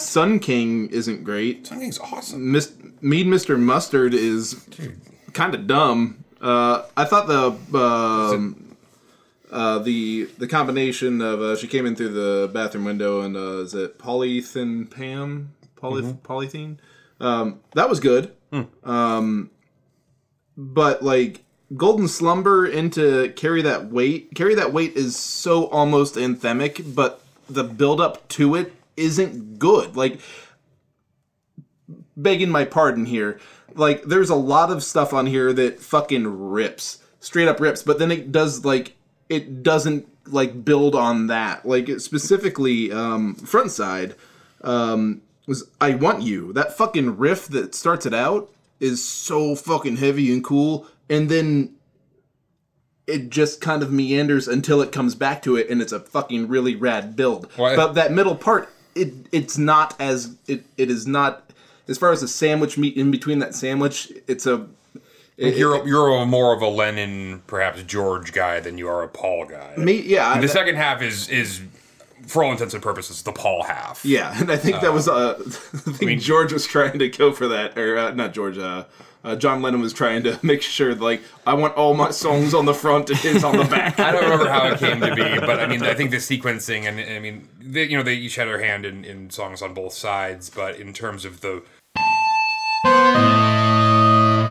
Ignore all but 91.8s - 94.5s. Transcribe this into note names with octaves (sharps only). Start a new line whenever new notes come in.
A5
B3 C5
A2 D#5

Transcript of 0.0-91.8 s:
Sun King isn't great. Something's awesome. Mis- Mead Mr. Mustard is kind of dumb. Uh, I thought the um, uh, the the combination of uh, she came in through the bathroom window and uh, is it polythene Pam Poly polythene um, that was good. Um, but like Golden Slumber into carry that weight. Carry that weight is so almost anthemic, but the build up to it isn't good. Like begging my pardon here. Like there's a lot of stuff on here that fucking rips. Straight up rips, but then it does like it doesn't like build on that. Like specifically um front side um was I want you. That fucking riff that starts it out is so fucking heavy and cool and then it just kind of meanders until it comes back to it and it's a fucking really rad build. Why- But that middle part it it's not as it it is not as far as the sandwich meat in between that sandwich it's a it- You're you're a more of a Lennon, perhaps George guy than you are a Paul guy. me yeah the I- second half is is for all intents and purposes the Paul half. yeah and I think that was uh I think mean- George was trying to go for that or uh, not George uh uh, John Lennon was trying to make sure, like, I want all my songs on the front and his on the back. I don't remember how it came to be, but I mean, I think the sequencing and I mean, they, you know, they each had their hand in, in songs on both sides, but in terms of the